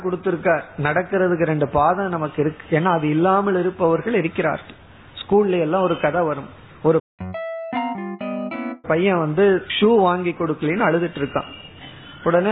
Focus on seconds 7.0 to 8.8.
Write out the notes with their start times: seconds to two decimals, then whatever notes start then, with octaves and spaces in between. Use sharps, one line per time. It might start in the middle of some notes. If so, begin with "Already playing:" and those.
7.20 F#2
7.34 E5
7.73 B3 C4 F5 A#5
7.95 G3 F4
8.20 G3 B3 D5 D#5
8.51 A#3 B3 C#4 E4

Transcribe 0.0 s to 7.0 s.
கொடுத்திருக்க நடக்கிறதுக்கு ரெண்டு பாதம் நமக்கு இருக்கு. ஏன்னா அது இல்லாமல் இருப்பவர்கள் இருக்கிறார்கள். ஸ்கூல்ல எல்லாம் ஒரு கதை வரும். ஒரு